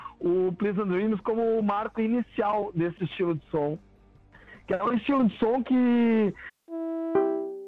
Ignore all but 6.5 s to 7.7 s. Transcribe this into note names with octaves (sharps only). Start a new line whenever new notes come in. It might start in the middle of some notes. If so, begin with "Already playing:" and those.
E4
G4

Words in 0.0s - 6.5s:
o Pleasant Dreams como o marco inicial desse estilo de som. Que é um estilo de som que,